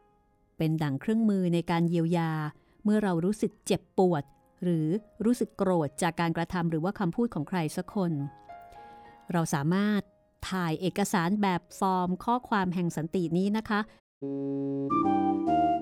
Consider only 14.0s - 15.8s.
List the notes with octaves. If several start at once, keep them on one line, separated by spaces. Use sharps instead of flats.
C#3
A#1 E4 D6
G2 G5
D#2 F5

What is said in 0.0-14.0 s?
เป็นดั่งเครื่องมือในการเยียวยาเมื่อเรารู้สึกเจ็บปวดหรือรู้สึกโกรธจากการกระทำหรือว่าคำพูดของใครสักคนเราสามารถถ่ายเอกสารแบบฟอร์มข้อความแห่งสันตินี้นะคะ